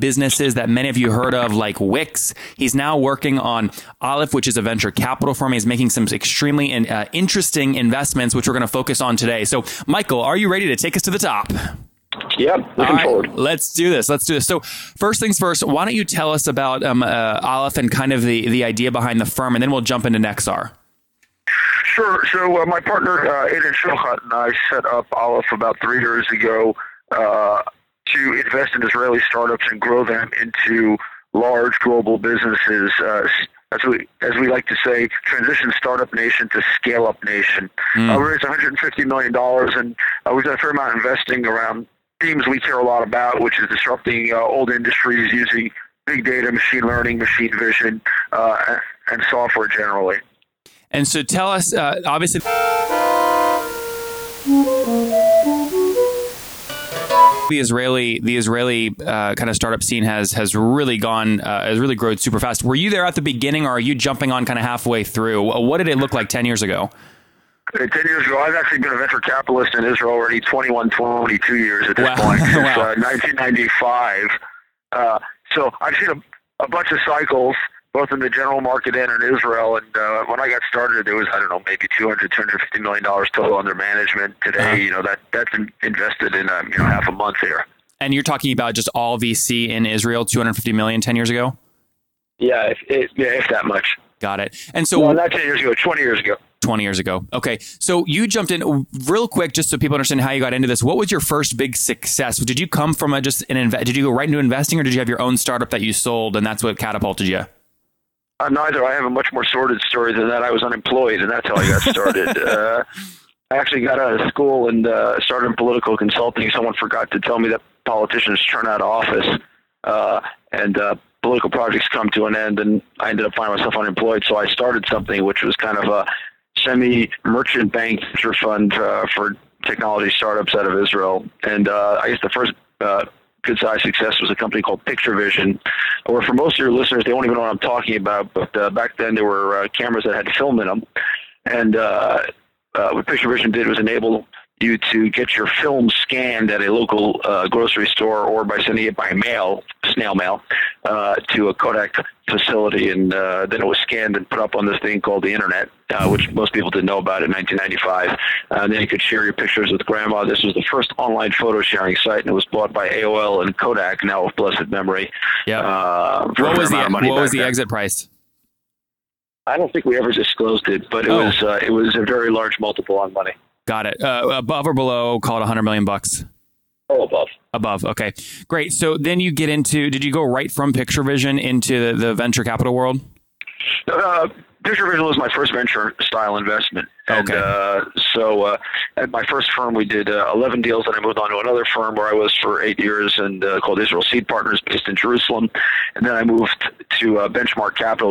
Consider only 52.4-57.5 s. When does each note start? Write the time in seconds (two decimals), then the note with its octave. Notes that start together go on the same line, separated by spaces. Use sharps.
52.46 A4 A#4 F5 G5 A5
52.90 D#4 F4 B4 C5
53.59 A#4
54.46 C#4
54.65 C5
54.86 A#3
55.10 E5
55.45 D4
55.71 F#4
55.95 B4
56.70 D4
56.92 A#2 E3
57.10 B3 E4 B4 C#5
57.31 G#4